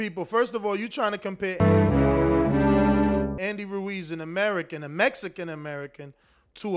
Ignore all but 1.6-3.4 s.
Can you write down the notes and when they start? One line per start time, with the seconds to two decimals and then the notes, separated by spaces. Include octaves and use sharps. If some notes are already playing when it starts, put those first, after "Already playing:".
Already playing: G2 E3 A3
1.92 C#2 C#3 E3
2.52 C#2 C#3 G3 D4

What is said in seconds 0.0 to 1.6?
people. First of all, you trying to compare